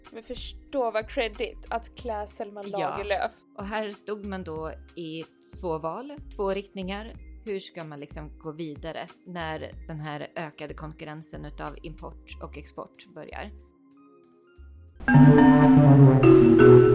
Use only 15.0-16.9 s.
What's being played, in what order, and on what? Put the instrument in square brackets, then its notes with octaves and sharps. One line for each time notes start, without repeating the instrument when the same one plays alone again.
[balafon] B3
[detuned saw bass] D3 [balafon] C4
[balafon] C4
C4
[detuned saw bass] D3
C#3
C#3
C3
[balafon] E4 F#4
[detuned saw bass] A#2
[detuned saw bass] B2 [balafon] F#4 G#4